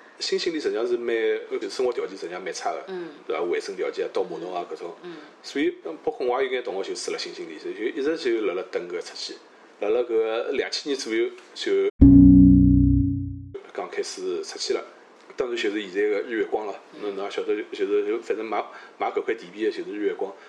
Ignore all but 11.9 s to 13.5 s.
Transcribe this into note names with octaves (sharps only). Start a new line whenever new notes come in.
B1 F#2 C#4